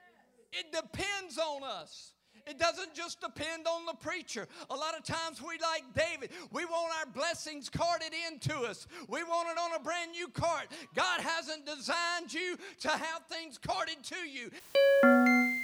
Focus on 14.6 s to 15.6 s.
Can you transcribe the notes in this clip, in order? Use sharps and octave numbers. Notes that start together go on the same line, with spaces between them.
C#5
B3
C7